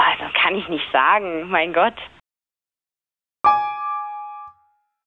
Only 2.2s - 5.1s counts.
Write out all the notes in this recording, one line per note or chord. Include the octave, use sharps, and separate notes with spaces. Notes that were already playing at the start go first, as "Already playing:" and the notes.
G#5 D6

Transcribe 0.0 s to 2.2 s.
das kann ich nicht sagen. Mein Gott.